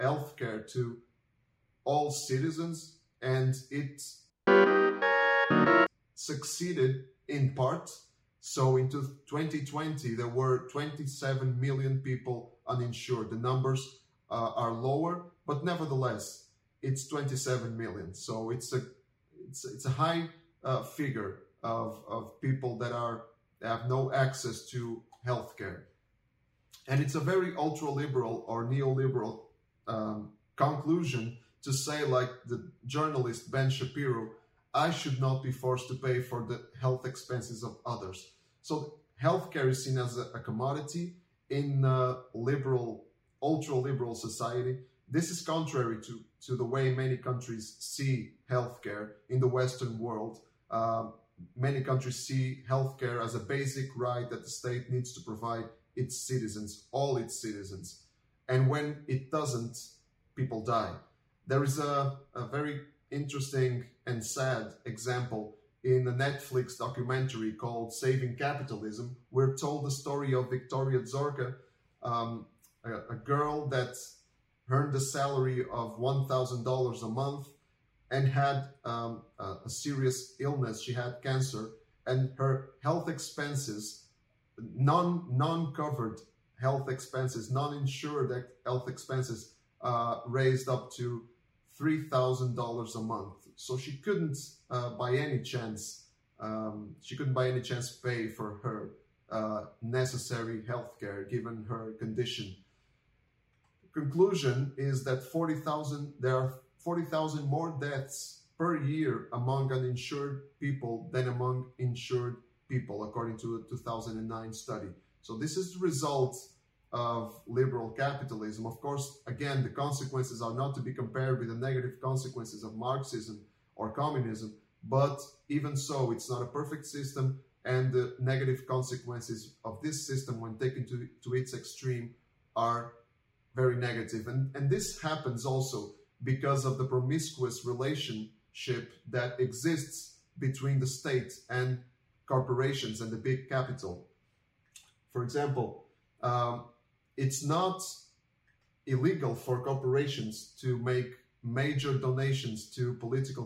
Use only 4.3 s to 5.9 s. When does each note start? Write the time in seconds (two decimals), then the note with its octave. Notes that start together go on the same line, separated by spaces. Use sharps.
4.47 G3 B3 F4 G4 B4 C#5
4.66 D#4 G4
5.02 A#4 C#5 G#5
5.50 D3 F#3 A#3 D#4
5.66 E4 F4 A#4 C#5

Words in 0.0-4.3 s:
health care to all citizens and it